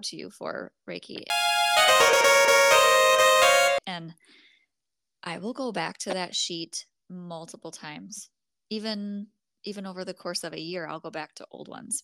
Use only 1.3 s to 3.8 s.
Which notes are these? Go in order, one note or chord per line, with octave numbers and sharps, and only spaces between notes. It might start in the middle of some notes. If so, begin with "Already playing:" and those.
Already playing: F5 G#5
D#5 F#5
C5 D#5
A#4 C#5
A#4 C#5
A#4 C#5
A#4 C#5
C5 D#5
C5 D#5
C#5 F5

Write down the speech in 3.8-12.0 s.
And I will go back to that sheet multiple times. Even even over the course of a year, I'll go back to old ones.